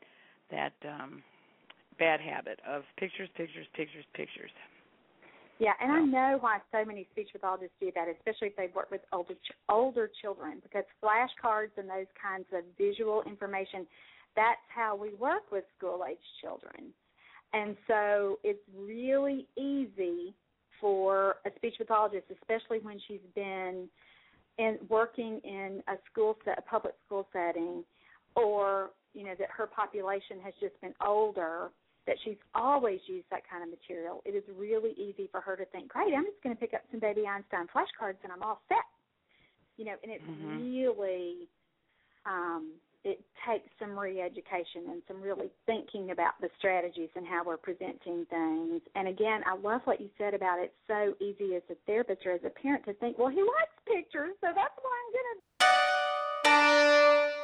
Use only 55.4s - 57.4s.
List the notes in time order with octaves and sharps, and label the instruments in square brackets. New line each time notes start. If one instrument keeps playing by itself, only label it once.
[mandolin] D5 D#5 F#5
[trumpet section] D4 [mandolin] D5 A5 A#5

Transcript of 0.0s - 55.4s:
that um bad habit of pictures, pictures, pictures, pictures. Yeah, and I know why so many speech pathologists do that, especially if they've worked with older older children, because flashcards and those kinds of visual information, that's how we work with school age children. And so it's really easy for a speech pathologist, especially when she's been in working in a school set, a public school setting, or you know that her population has just been older that she's always used that kind of material, it is really easy for her to think, great, I'm just going to pick up some Baby Einstein flashcards and I'm all set. You know, and it's mm-hmm. really, um, it takes some re-education and some really thinking about the strategies and how we're presenting things. And again, I love what you said about it's so easy as a therapist or as a parent to think, well, he likes pictures, so that's what I'm going to